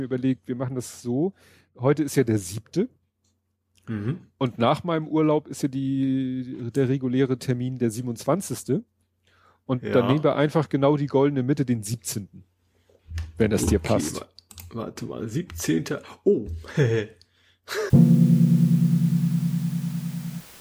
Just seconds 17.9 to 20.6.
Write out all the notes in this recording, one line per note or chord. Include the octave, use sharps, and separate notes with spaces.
C#3 E3 F3 A#3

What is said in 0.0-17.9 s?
mir überlegt, wir machen das so. Heute ist ja der siebte mhm. und nach meinem Urlaub ist ja die, der reguläre Termin der 27. Und Ja. dann nehmen wir einfach genau die goldene Mitte, den 17. Wenn das dir Okay, passt. wa- Warte mal, 17. Oh.